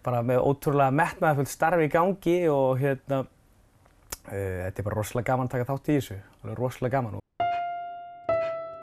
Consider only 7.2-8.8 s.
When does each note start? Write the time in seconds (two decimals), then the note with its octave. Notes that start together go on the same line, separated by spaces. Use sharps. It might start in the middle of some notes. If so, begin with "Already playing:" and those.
7.40 F5
8.29 E5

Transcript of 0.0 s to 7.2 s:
bara með ótrúlega metnaðarfullt starf í gangi og hérna, uh, þetta er bara rosalega gaman að taka þátt í þessu, rosalega gaman.